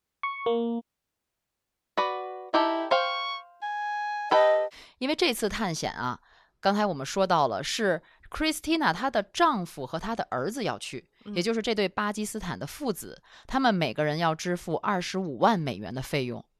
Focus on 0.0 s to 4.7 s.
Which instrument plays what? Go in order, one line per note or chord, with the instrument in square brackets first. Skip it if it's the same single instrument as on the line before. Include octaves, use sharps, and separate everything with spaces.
[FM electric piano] C#6
A#3
[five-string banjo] F#4 B4 D5
[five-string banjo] D#4 G4 A4 [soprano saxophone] E4
[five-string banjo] C5 F5 G5 [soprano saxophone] C#6
[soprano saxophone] G#5
[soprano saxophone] G4 [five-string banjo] A4 B4 G5 [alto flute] D#5